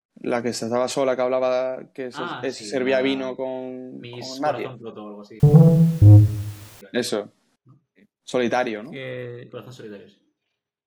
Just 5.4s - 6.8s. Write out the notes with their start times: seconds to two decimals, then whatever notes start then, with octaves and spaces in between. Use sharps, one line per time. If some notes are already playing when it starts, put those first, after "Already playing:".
5.43 D3
5.54 E3
6.02 G#2